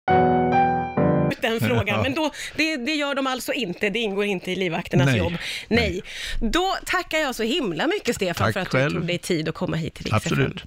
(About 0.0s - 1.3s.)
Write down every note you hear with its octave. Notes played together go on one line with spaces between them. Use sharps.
E2 B2 F#3 B3 F#5
G5
F2 D3 G3 B3